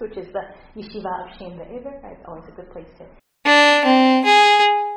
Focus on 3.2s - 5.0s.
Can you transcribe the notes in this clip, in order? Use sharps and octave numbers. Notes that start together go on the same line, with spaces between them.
D4
C4
G#4